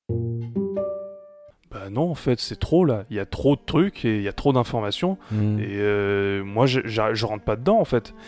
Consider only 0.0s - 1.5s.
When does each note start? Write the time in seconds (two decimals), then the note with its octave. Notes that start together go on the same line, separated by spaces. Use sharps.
0.09 A#2
0.55 G3
0.76 D5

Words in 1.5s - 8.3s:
bah non en fait c'est trop là, il y a trop de trucs et il y a trop d'informations Hmm. et euh, moi je, rentre pas dedans en fait.